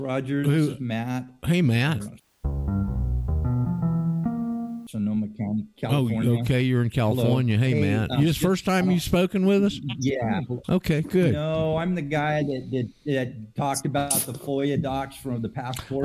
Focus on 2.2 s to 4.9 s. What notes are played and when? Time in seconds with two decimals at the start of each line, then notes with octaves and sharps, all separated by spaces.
2.44 C#2
2.68 G2
2.88 B1
3.28 D#2
3.45 B2
3.66 F3
3.82 E3
4.25 A#3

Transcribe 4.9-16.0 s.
Sonoma County, California. Oh, okay. You're in California. Hello. Hey, Hey, Matt. um, you this first time you've spoken with us? Yeah. Okay. Good. No, I'm the guy that, that that talked about the FOIA docs from the passport.